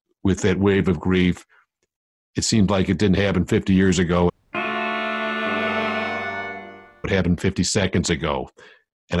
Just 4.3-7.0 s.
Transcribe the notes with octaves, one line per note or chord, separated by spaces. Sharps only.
A3 D4 F4 F#4
G2 A#3 F#5